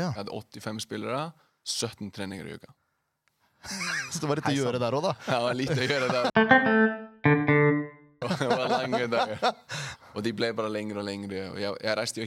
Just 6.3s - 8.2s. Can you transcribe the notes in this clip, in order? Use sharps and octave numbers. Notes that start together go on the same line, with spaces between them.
A3
C4
A3
D3
D3